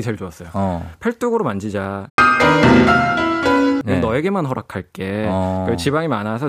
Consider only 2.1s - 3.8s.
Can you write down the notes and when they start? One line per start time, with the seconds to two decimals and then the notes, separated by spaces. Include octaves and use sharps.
2.18 D6 D#6 F6 G6 C7 D#7
2.40 D#3 D4 A#4 B4 C7
2.63 B1 E2 A2 C3
2.87 F5 E6 F6
3.17 E4
3.43 C#4 B4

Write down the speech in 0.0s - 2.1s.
제일 좋았어요. 어. 팔뚝으로 만지자.